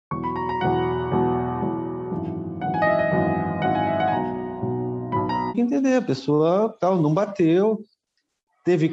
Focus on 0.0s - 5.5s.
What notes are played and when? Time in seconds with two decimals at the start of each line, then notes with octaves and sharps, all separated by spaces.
0.11 E2 B2 F#3 C#6
0.24 B5
0.36 A#5
0.49 A#5
0.61 E2 B2 F#3 F#5
1.11 E2 B2 F#3
1.62 E2 B2 F#3
2.11 G#1 F#2 E3
2.61 G#1 F#2 E3 F#5
2.74 G#5
2.82 D#5
2.87 E5
2.99 D#5
3.12 G#1 F#2 E3
3.62 G#1 F#2 E3 F#5
3.75 G#5
3.87 E5
4.00 F#5
4.08 G#5
4.12 B1 B2 F#3 A#5
4.62 B1 B2 F#3
5.12 B1 B2 F#3 B5
5.29 A#5